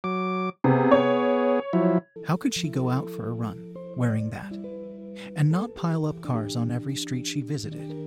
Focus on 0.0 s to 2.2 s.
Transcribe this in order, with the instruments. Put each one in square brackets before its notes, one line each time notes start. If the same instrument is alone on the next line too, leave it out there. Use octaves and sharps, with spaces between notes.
[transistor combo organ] F#3 D6
[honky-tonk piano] C3 [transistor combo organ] B3 G#4
[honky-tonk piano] C#5
[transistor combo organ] F3 F#3 E4